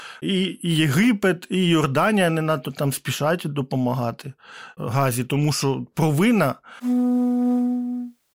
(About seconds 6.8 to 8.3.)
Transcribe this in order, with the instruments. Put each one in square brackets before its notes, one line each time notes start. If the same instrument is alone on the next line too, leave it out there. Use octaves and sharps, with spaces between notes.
[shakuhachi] B3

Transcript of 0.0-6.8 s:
і Єгипет, і Йорданія не надто там спішать допомагати Газі, тому що провина